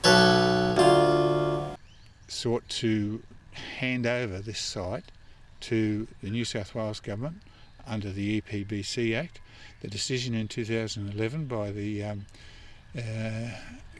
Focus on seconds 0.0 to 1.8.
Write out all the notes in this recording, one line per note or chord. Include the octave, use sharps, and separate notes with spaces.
B1 A4 B4 C#5
D2 F4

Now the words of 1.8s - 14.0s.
sought to hand over this site to the New South Wales government under the EPBC Act, the decision in 2011 by the um, uh,